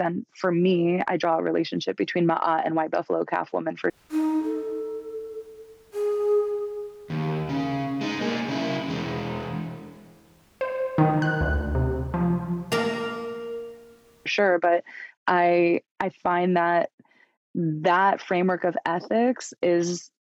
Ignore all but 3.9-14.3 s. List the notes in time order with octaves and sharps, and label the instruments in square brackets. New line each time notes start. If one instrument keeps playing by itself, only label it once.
[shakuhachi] D#4
A4
G#4
[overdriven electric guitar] D#2
C#3
G#3 D#4
A#3 G#4
C#3 E4
E2 G#3
[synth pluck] C5
D#3
F#6
D2
C3
F3
[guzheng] A#3 A#4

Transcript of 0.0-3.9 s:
And for me, I draw a relationship between Ma'at and White Buffalo Calf Woman for